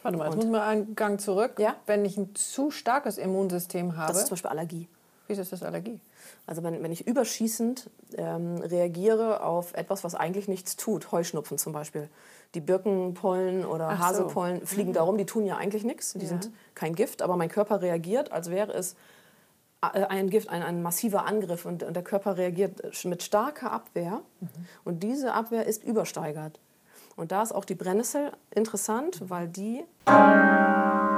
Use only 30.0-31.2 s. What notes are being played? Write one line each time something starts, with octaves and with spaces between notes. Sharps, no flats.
G3 G#3 C#4 D#4